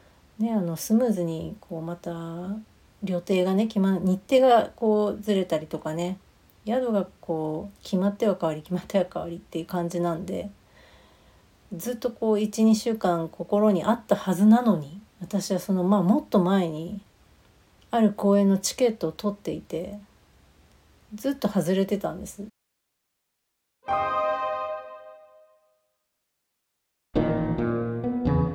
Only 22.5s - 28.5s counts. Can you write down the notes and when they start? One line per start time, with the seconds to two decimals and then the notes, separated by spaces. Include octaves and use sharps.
23.88 C5 D#5 G5 C6 D#6
27.15 A1 A#2 D#3 F3
27.58 A#2
28.04 B3
28.25 E2 C#3